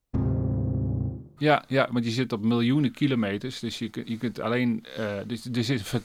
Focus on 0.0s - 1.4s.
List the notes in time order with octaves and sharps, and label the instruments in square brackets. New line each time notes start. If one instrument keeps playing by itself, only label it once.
[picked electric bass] D2 G#2 C3 F3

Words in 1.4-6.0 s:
Ja, ja want je zit op miljoenen kilometers. Dus je, je kunt alleen. Uh, dus er zit